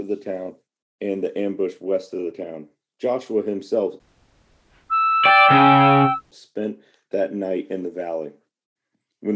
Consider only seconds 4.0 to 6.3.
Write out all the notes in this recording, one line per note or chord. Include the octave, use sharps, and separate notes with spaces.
E6
D5 G5
C#3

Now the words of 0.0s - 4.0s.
of the town and the ambush west of the town. Joshua himself